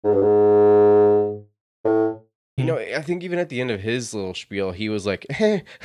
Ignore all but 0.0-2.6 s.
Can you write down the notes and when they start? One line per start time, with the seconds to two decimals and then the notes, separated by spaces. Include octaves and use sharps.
0.04 G#2
0.12 G2
0.21 G#2
1.85 A2